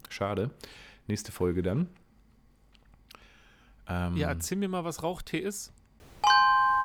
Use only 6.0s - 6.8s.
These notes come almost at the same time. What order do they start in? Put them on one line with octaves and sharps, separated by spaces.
G#5 C6 G6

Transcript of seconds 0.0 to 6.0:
Schade. Nächste Folge dann. Ähm, Ja, erzähl mir mal, was Rauchtee ist.